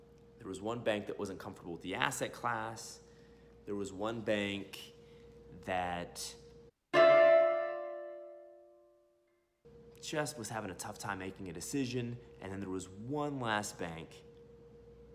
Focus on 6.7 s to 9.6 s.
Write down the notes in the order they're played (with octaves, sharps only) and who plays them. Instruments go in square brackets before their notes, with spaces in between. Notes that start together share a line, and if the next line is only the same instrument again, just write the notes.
[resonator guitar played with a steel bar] F4 D5 E5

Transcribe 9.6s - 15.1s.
just was having a tough time making a decision. And then there was one last bank